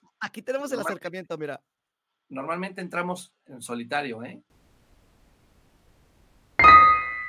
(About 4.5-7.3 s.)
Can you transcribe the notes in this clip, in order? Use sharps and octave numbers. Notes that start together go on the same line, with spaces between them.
D#6 B6 C7